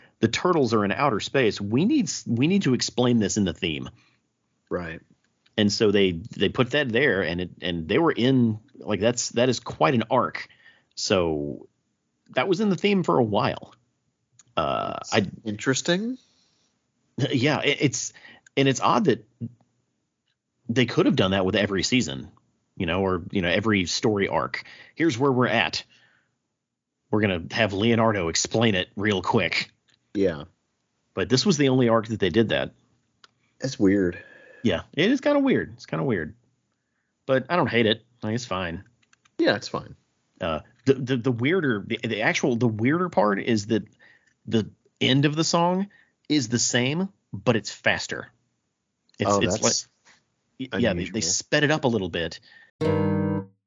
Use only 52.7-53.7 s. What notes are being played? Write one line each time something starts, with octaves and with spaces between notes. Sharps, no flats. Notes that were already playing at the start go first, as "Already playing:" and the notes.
G2 D#3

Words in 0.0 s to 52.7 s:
The turtles are in outer space. We need we need to explain this in the theme." Right. and so they they put that there and it and they were in like that's that is quite an arc so that was in the theme for a while uh i Interesting. yeah it, it's and it's odd that they could have done that with every season, you know, or you know every story arc. Here's where we're at. We're gonna have Leonardo explain it real quick. Yeah. But this was the only arc that they did that. That's weird. Yeah, it is kind of weird. It's kind of weird, but I don't hate it. Like it's fine. Yeah, it's fine. Uh, the, the the weirder the, the actual the weirder part is that the end of the song is the same, but it's faster. It's, oh, it's that's like yeah, they, they sped it up a little bit